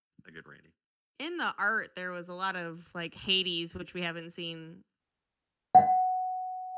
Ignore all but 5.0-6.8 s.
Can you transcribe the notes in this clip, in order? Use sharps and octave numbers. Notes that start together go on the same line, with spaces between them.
F#5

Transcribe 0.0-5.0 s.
a good Randy. in the art there was a lot of like Hades, which we haven't seen